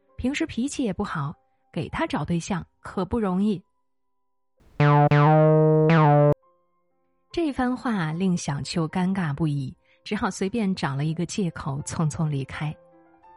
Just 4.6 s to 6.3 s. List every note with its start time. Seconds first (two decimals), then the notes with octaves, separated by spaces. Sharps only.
4.80 D3
5.11 D3
5.26 D#3
5.90 E3
5.97 D#3
6.05 D3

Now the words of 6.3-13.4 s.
这番话令小秋尴尬不已，只好随便找了一个借口匆匆离开。